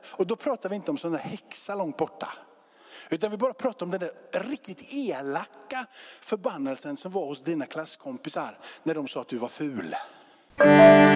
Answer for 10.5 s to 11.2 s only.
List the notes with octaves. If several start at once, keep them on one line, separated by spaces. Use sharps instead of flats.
D3 G3 D4 D5
E5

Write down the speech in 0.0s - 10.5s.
Och då pratar vi inte om sådana häxa långt borta. Utan vi bara pratar om den där riktigt elaka förbannelsen som var hos dina klasskompisar när de sa att du var ful.